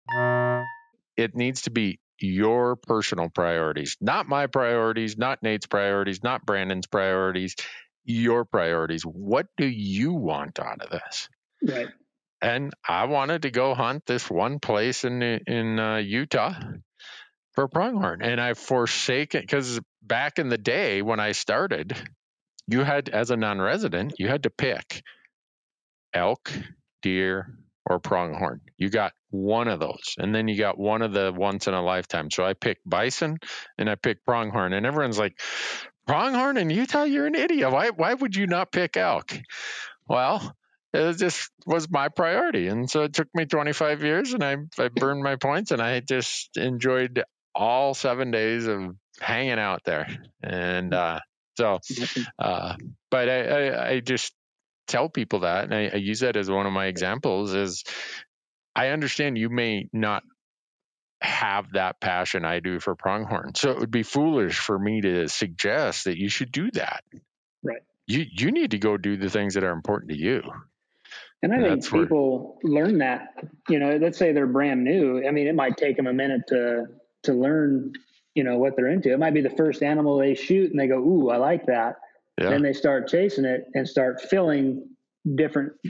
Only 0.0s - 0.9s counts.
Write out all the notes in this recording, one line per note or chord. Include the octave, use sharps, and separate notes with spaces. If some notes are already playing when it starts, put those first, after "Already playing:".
B2 A#5 A6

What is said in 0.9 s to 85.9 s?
it needs to be your personal priorities, not my priorities, not Nate's priorities, not Brandon's priorities, your priorities. What do you want out of this? Right and I wanted to go hunt this one place in in uh, Utah for pronghorn, and I forsaken it because back in the day when I started, you had as a non-resident you had to pick elk, deer, or pronghorn. You got one of those, and then you got one of the once in a lifetime. So I picked bison and I picked pronghorn, and everyone's like, "Pronghorn in Utah? You're an idiot! Why why would you not pick elk?" Well, it just was my priority. And so it took me 25 years and I, I burned my points and I just enjoyed all seven days of hanging out there. And uh, so, uh, but I, I, I, just tell people that, and I, I use that as one of my examples is I understand you may not have that passion I do for pronghorn. So it would be foolish for me to suggest that you should do that. Right. You you need to go do the things that are important to you. And I think people where... learn that, you know, let's say they're brand new. I mean, it might take them a minute to to learn, you know, what they're into. It might be the first animal they shoot and they go, "Ooh, I like that." Yeah. Then they start chasing it and start filling different